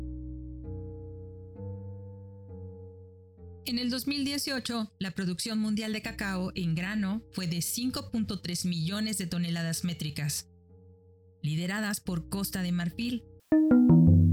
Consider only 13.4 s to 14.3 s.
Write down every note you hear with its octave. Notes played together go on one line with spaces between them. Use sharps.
D#4
B3
E3
F#2